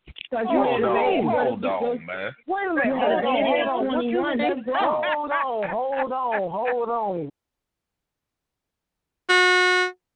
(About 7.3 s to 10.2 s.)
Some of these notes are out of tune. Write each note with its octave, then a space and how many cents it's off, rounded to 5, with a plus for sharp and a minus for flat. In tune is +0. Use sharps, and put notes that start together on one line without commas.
F#4 -30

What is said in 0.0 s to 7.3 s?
hold Because you hold on, hold on, man. Wait a minute. Hold on, hold on. What you 21, mean? that's grown. Hold on, hold on, hold on.